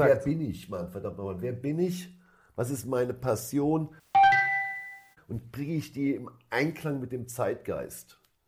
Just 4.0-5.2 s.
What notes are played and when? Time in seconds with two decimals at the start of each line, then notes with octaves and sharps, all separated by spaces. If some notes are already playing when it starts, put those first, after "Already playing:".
4.15 G5
4.23 G6
4.32 B6